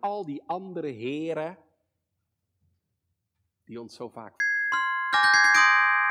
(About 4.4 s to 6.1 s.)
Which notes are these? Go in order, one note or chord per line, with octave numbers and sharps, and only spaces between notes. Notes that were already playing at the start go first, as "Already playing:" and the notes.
Already playing: G#6 C7
C6 F6
G#5 D6 F6 G6 A#6
G6 A#6
G#6 C7
G#6 C7
C6 D#6 G6 A#6 D7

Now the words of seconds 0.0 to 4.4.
al die andere heren die ons zo vaak